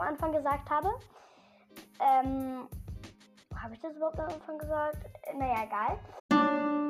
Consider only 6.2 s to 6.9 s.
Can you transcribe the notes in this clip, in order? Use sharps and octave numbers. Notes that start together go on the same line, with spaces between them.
D4